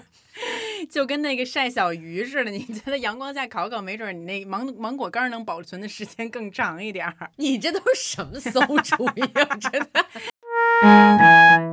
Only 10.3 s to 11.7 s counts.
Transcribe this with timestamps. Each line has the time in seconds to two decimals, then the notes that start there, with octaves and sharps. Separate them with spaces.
10.45 A#4
10.82 G#3 G#5
11.20 E3 G#5